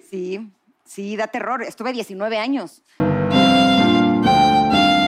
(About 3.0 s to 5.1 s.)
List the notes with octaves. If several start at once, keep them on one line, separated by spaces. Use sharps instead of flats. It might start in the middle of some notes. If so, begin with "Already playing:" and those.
Already playing: G1 G2 D#3
F1 F2 C3 G3 C4 F5
A#2 G3 D4 F4
D2 D3 F3 A3 G5
F2 D#3 G3 D4 F5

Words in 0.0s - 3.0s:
Sí, sí, da terror. Estuve 19 años.